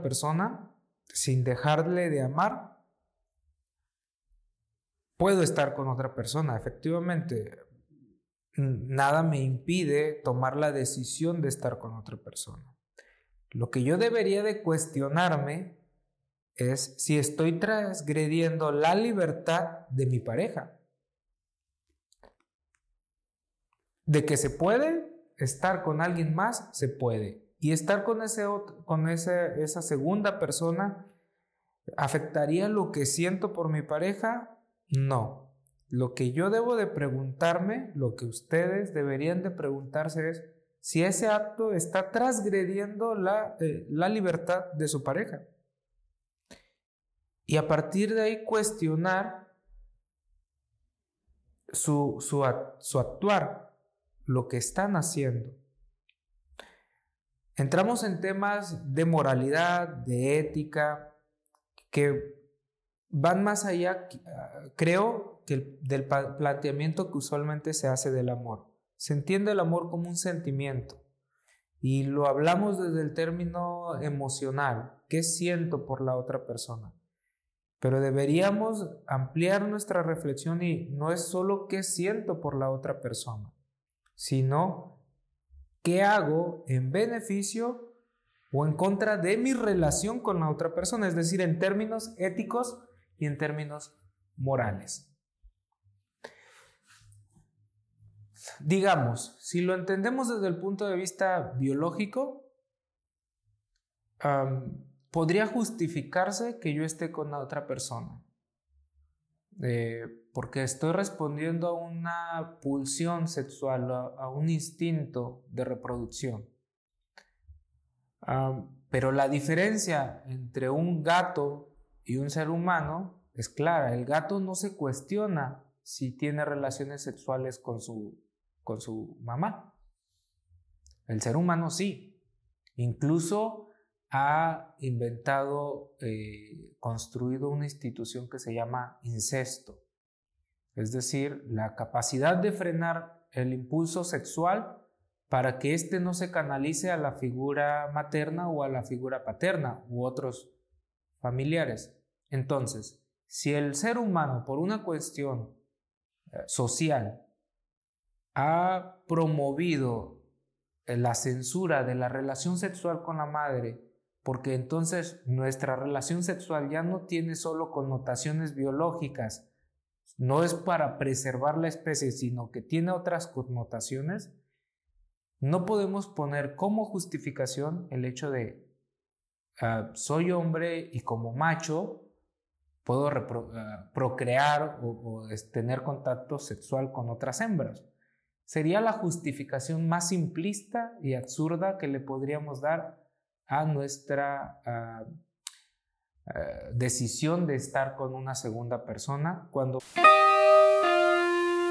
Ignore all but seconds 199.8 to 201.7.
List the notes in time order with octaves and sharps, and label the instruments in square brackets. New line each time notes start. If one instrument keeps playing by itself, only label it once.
[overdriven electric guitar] F4
[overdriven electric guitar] G4 [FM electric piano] D#5 D#6
[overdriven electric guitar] F4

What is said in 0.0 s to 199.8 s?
persona sin dejarle de amar. Puedo estar con otra persona, efectivamente. Nada me impide tomar la decisión de estar con otra persona. Lo que yo debería de cuestionarme es si estoy transgrediendo la libertad de mi pareja. De que se puede estar con alguien más, se puede. Y estar con, ese con esa segunda persona afectaría lo que siento por mi pareja? No. Lo que yo debo de preguntarme, lo que ustedes deberían de preguntarse es si ese acto está transgrediendo la, eh, la libertad de su pareja y a partir de ahí cuestionar su, su, actuar, lo que están haciendo. Entramos en temas de moralidad, de ética, que van más allá, creo, que del planteamiento que usualmente se hace del amor. Se entiende el amor como un sentimiento y lo hablamos desde el término emocional. ¿Qué siento por la otra persona? Pero deberíamos ampliar nuestra reflexión y no es solo qué siento por la otra persona, sino qué hago en beneficio o en contra de mi relación con la otra persona, es decir, en términos éticos y en términos morales. Digamos, si lo entendemos desde el punto de vista biológico, podría justificarse que yo esté con la otra persona. Eh, porque estoy respondiendo a una pulsión sexual, a, un instinto de reproducción. pero la diferencia entre un gato y un ser humano es clara. El gato no se cuestiona si tiene relaciones sexuales con su, con su mamá. El ser humano sí. Incluso ha inventado, eh, construido una institución que se llama incesto, es decir, la capacidad de frenar el impulso sexual para que éste no se canalice a la figura materna o a la figura paterna u otros familiares. Entonces, si el ser humano, por una cuestión eh, social, ha promovido la censura de la relación sexual con la madre porque entonces nuestra relación sexual ya no tiene solo connotaciones biológicas, no es para preservar la especie, sino que tiene otras connotaciones, no podemos poner como justificación el hecho de ah, soy hombre y como macho puedo ah, procrear o, tener contacto sexual con otras hembras. Sería la justificación más simplista y absurda que le podríamos dar a nuestra ah, decisión de estar con una segunda persona cuando